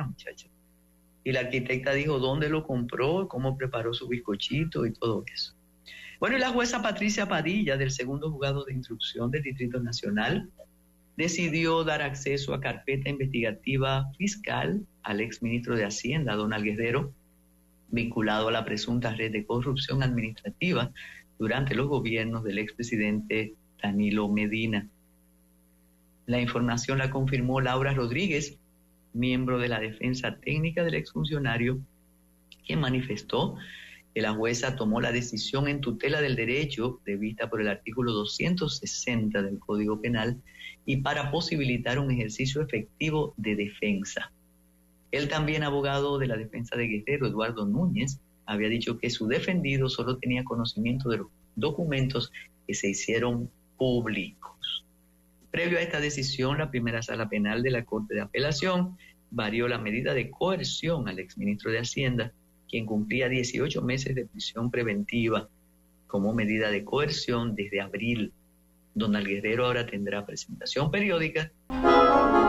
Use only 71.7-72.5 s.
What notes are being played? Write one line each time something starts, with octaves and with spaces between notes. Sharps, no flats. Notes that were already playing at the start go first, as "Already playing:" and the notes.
Already playing: C4
C#4 F4 G#4 B4 E5
C#4 D4
A3
F4 G#4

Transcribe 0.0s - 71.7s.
muchachos. Y la arquitecta dijo dónde lo compró, cómo preparó su bizcochito y todo eso. Bueno, y la jueza Patricia Padilla, del segundo juzgado de instrucción del Distrito Nacional, decidió dar acceso a carpeta investigativa fiscal al exministro de Hacienda, don Alguedero, vinculado a la presunta red de corrupción administrativa durante los gobiernos del expresidente Danilo Medina. La información la confirmó Laura Rodríguez, miembro de la defensa técnica del exfuncionario, quien manifestó que la jueza tomó la decisión en tutela del derecho prevista por el artículo 260 del Código Penal y para posibilitar un ejercicio efectivo de defensa. El también abogado de la defensa de Guerrero, Eduardo Núñez, había dicho que su defendido solo tenía conocimiento de los documentos que se hicieron públicos. Previo a esta decisión, la primera sala penal de la Corte de Apelación varió la medida de coerción al exministro de Hacienda quien cumplía 18 meses de prisión preventiva como medida de coerción desde abril. Don Guerrero ahora tendrá presentación periódica,